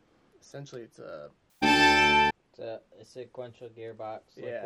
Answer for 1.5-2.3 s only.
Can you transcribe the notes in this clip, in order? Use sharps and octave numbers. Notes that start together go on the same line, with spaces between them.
D2 A4 G5 A5